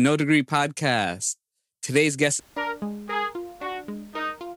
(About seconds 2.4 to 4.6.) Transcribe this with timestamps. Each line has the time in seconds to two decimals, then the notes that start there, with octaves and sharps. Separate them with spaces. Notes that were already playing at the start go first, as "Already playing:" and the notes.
2.56 D4 A#4
2.82 G#3
3.09 G#4 A#4
3.35 F4
3.61 D4 F#4
3.88 G#3
4.14 D#4 A#4
4.41 F4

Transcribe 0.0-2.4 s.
No Degree Podcast. Today's guest